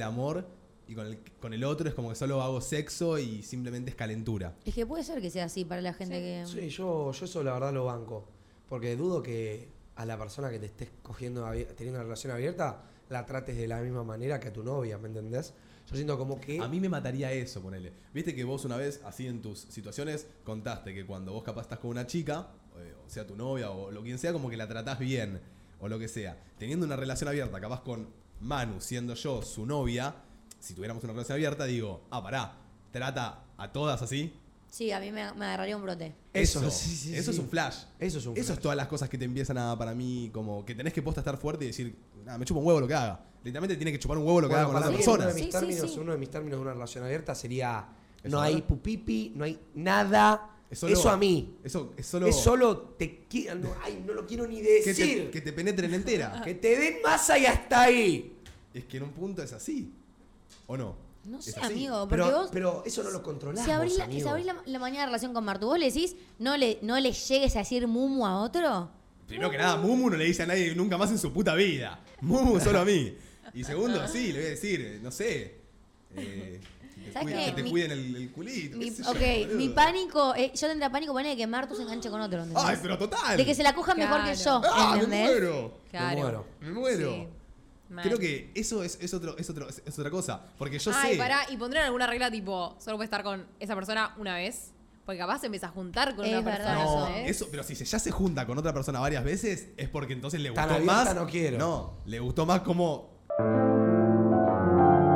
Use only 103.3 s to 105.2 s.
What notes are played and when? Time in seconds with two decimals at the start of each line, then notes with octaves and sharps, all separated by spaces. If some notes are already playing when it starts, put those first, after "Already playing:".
Already playing: D5 E5
103.39 A2
103.54 C4
103.70 A3
103.86 F3
104.01 A2
104.16 C4
104.32 F#2 E5 F#5
104.47 F#2
104.63 F3
104.78 D3 F5 G5